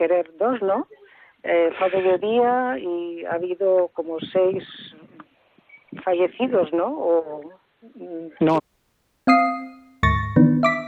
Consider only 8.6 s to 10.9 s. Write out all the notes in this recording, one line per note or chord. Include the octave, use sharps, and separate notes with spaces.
C4 F5 D#6 C7
D2 G#2 C#6 A6 A#6
D#3 E3 B3 D4
E5 D6 B6